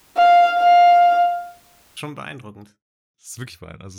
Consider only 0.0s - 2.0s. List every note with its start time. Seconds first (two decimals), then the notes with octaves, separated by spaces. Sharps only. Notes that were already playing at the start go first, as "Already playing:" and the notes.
0.17 F5
0.58 F5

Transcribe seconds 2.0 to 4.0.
schon beeindruckend. Das ist wirklich fein. Also,